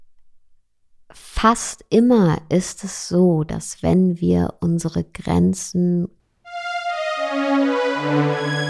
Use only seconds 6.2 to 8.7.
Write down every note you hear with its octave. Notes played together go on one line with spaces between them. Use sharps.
F5
D#5
C#4
B4
D3
G#6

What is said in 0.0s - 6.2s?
fast immer ist es so, dass wenn wir unsere Grenzen